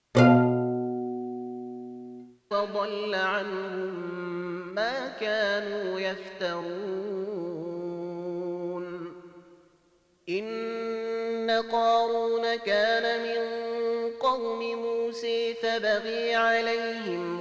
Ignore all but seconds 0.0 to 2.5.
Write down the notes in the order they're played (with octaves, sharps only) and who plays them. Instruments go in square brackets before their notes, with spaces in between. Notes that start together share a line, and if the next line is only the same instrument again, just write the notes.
[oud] B2 D5 F5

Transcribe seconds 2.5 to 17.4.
وضل عنهم ما كانوا يفترون. قارون كان من قوم موسى فبغي عليهم